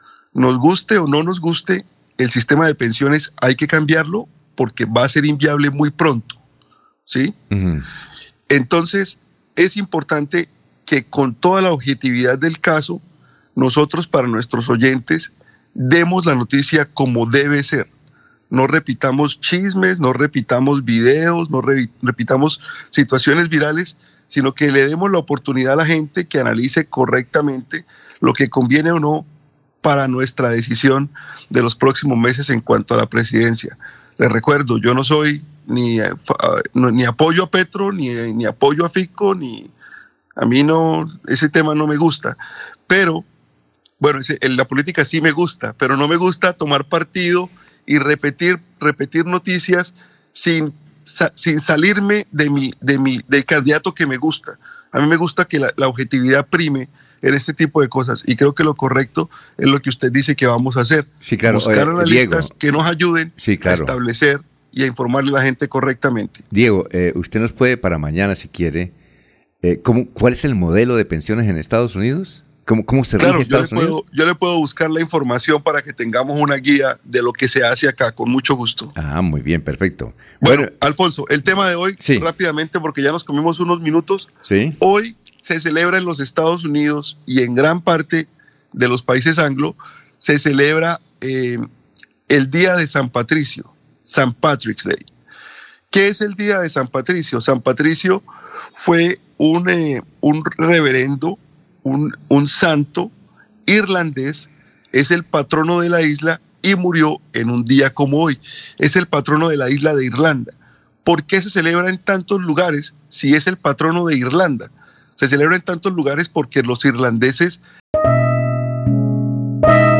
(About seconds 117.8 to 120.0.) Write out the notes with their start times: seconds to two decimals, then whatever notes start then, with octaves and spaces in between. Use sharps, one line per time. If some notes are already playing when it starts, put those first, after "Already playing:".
117.94 D#5
118.05 B2 A#3 C#4 E5
118.86 B2 G#3 C#4
119.63 D#5
119.68 B2 G#3 D#4 E5